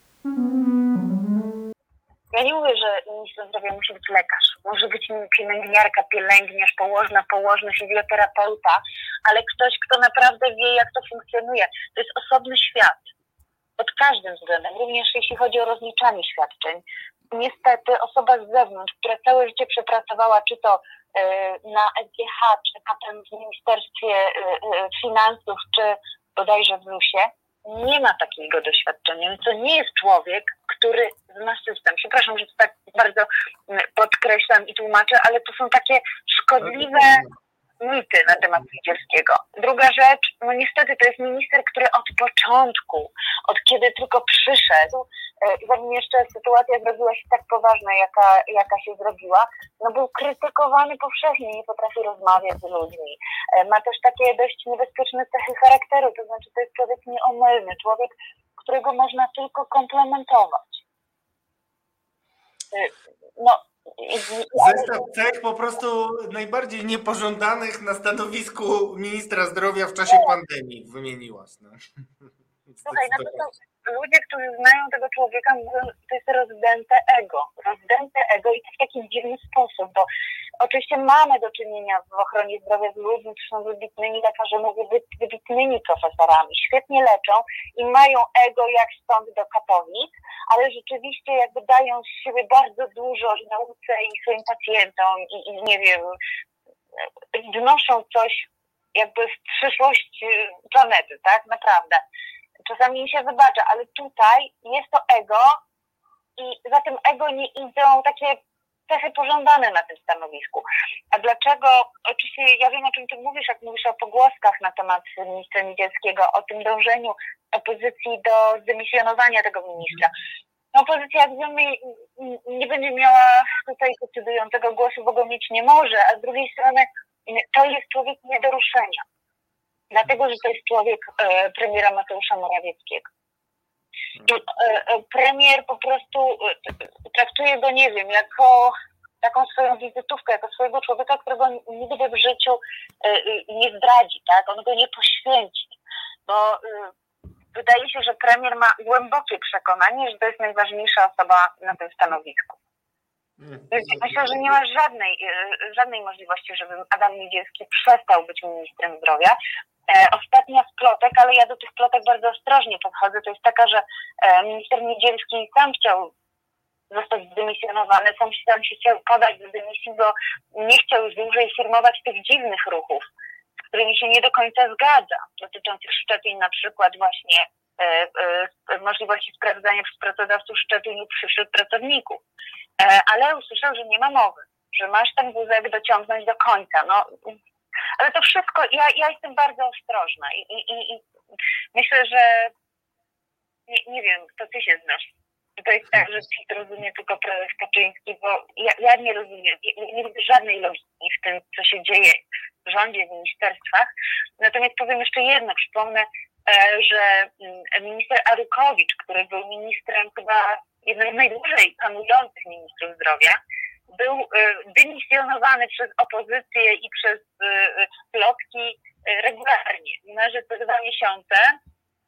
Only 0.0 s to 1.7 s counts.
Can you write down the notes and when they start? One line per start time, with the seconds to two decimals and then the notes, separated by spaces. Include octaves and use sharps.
0.24 C#4
0.37 B3
0.49 C4
0.61 B3
0.96 F#3
1.09 G3
1.23 G#3
1.36 A3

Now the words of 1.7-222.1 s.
ja nie mówię, że ministrem zdrowia musi być lekarz. Może być pielęgniarka, pielęgniarz, położna, położny, fizjoterapeuta, ale ktoś, kto naprawdę wie, jak to funkcjonuje. To jest osobny świat. Pod każdym względem, również jeśli chodzi o rozliczanie świadczeń. Niestety osoba z zewnątrz, która całe życie przepracowała, czy to y, na SGH, czy potem w Ministerstwie y, y, Finansów, czy bodajże w ZUS-ie, nie ma takiego doświadczenia. To nie jest człowiek, który zna system. Przepraszam, że to tak bardzo mm, podkreślam i tłumaczę, ale to są takie szkodliwe mity na temat Niedzielskiego. Druga rzecz, no niestety to jest minister, który od początku, od kiedy tylko przyszedł, e, zanim jeszcze sytuacja zrobiła się tak poważna, jaka, jaka się zrobiła, no był krytykowany powszechnie, nie potrafi rozmawiać z ludźmi. E, Ma też takie dość niebezpieczne cechy charakteru, to znaczy to jest człowiek nieomylny, człowiek, którego można tylko komplementować. E, No, Zestaw cech po prostu najbardziej niepożądanych na stanowisku ministra zdrowia w czasie pandemii wymieniłaś. No. Słuchaj, no to są ludzie, którzy znają tego człowieka, mówią, to jest rozdęte ego. Rozdęte ego i to w taki dziwny sposób, bo oczywiście mamy do czynienia w ochronie zdrowia z ludźmi, którzy są wybitnymi lekarzami, wybitnymi profesorami, świetnie leczą i mają ego jak stąd do Katowic, ale rzeczywiście jakby dają z siebie bardzo dużo i nauce i swoim pacjentom i, i nie wiem, wnoszą coś jakby w przyszłość y, planety, tak? Naprawdę. Czasami im się wybacza, ale tutaj jest to ego i za tym ego nie idą takie cechy pożądane na tym stanowisku. A dlaczego? Oczywiście ja wiem, o czym ty mówisz, jak mówisz o pogłoskach na temat ministra Niedzielskiego, o tym dążeniu opozycji do zdymisjonowania tego ministra. No, opozycja, jak wiemy, nie będzie miała tutaj decydującego głosu, bo go mieć nie może, a z drugiej strony to jest człowiek nie do ruszenia. Dlatego, że to jest człowiek e, premiera Mateusza Morawieckiego. I, e, e, premier po prostu e, traktuje go, nie wiem, jako taką swoją wizytówkę, jako swojego człowieka, którego nigdy w życiu nie zdradzi, tak? On go nie poświęci, bo wydaje się, że premier ma głębokie przekonanie, że to jest najważniejsza osoba na tym stanowisku. Myślę, że nie ma żadnej, żadnej możliwości, żeby Adam Niedzielski przestał być ministrem zdrowia. E, Ostatnia z plotek, ale ja do tych plotek bardzo ostrożnie podchodzę, to jest taka, że e, minister Niedzielski sam chciał zostać zdymisjonowany, sam sam się chciał podać do dymisji, bo nie chciał już dłużej firmować tych dziwnych ruchów, z którymi się nie do końca zgadza, dotyczących szczepień na przykład właśnie e, e, możliwości sprawdzania przez pracodawców szczepień u przyszłych pracowników. E, ale usłyszał, że nie ma mowy, że masz ten wózek dociągnąć do końca. No, ale to wszystko, ja, ja jestem bardzo ostrożna i, i, i, myślę, że nie, nie wiem, to ty się znasz. To jest tak, że PiS rozumie tylko prezes Kaczyński, bo ja, ja nie rozumiem, nie, nie widzę żadnej logiki w tym, co się dzieje w rządzie, w ministerstwach. Natomiast powiem jeszcze jedno, przypomnę, e, że mm, minister Arukowicz, który był ministrem chyba jednym z najdłużej panujących ministrów zdrowia, był e, dymisjonowany przez opozycję i przez e, plotki e, regularnie, niemalże co dwa miesiące,